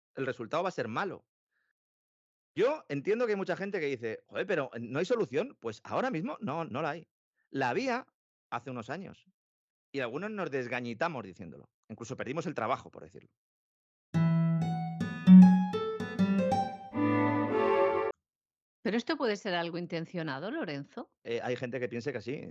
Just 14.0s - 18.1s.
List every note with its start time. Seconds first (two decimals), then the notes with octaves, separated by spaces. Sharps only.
14.14 E3
14.61 F#5
15.00 B3
15.27 F#3
15.42 G#5
15.73 A4
16.00 B3
16.19 G3
16.38 C5
16.51 G5
16.93 A2 B3 D4
17.50 F4 G4 A4 C#5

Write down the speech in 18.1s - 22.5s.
Pero esto puede ser algo intencionado, Lorenzo. Eh, hay gente que piense que sí.